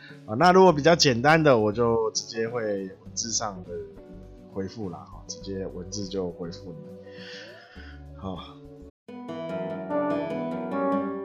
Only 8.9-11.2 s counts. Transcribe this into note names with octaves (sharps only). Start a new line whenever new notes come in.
B3
E3
F#2
F#2
C#3 D4
E3
B3
F#2
G3 C#4
G3